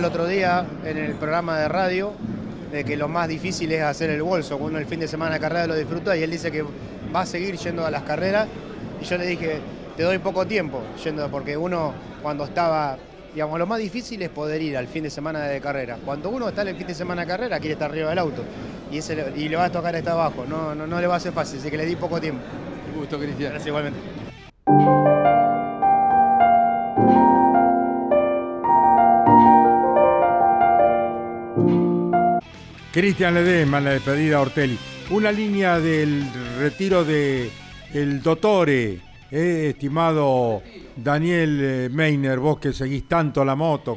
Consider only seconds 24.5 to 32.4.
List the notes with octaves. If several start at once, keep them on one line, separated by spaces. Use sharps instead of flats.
D3 G3 D4 G5
C5
D5
F5
G5
G5
F5
A#2 G3 C4 G5
G5
A#5
G5
F5
D5
A#5
G5
G5
F5
G5
A#2 A#3 D4 A#5
G5
A#4
C5
D5
C5
F5
G5
F5
D5
A#2 F3 D4
F5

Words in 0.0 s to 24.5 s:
el otro día en el programa de radio, de que lo más difícil es hacer el bolso, uno el fin de semana de carrera lo disfruta y él dice que va a seguir yendo a las carreras y yo le dije, te doy poco tiempo yendo, porque uno cuando estaba, digamos, lo más difícil es poder ir al fin de semana de carrera. Cuando uno está en el fin de semana de carrera quiere estar arriba del auto y, ese, y le va a tocar estar abajo, no, no, no le va a ser fácil, así que le di poco tiempo. Un gusto, Cristian. Gracias igualmente.